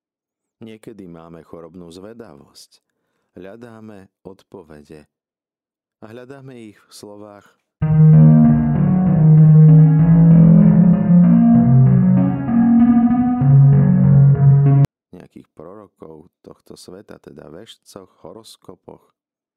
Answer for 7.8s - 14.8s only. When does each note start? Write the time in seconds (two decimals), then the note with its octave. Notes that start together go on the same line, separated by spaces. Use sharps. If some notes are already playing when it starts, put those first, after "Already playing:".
7.82 D#3
8.13 A#3
8.44 D3
8.75 F#3
9.06 D#3
9.37 D#3
9.68 C#4
9.99 E3
10.31 G#3
10.61 F3
10.93 F3
11.24 A#3
11.54 C3
11.86 F#3
12.17 C#4
12.48 A#3
12.80 B3
13.10 B3
13.41 C#3
13.73 F#3
14.04 C#3
14.35 C#3
14.66 C#4